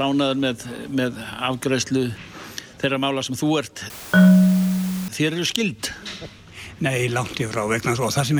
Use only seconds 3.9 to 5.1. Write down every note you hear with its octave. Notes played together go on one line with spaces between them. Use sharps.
F#3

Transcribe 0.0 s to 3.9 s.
ánaður með, með afgræslu þeirra mála sem þú ert.